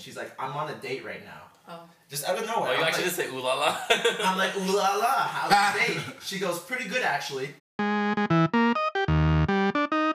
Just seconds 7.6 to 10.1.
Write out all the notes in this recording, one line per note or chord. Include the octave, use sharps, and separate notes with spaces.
G#3
G#3
E3
A#3
D#5
G4
D#2
G3
D4
D#4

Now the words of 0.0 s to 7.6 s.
She's like, I'm on a date right now. Oh. Just out of nowhere. Oh, you I'm actually like, did say ooh la la. I'm like, ooh la la, how's the date? She goes, pretty good actually.